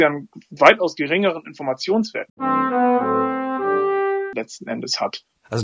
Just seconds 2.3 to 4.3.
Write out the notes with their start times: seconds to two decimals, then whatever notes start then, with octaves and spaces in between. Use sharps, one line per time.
2.39 G2 E3 A3 C4
2.70 B3
2.99 A2 F#3 A3 C4
3.58 G2 D3 F#3 G4